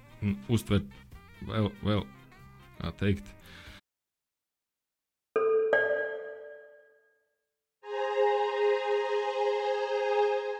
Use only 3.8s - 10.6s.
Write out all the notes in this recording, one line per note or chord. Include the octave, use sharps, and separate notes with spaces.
A4
D5
G#4 C5 G#5 A#5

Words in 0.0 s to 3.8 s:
uztvert vēl, vēl, kā teikt,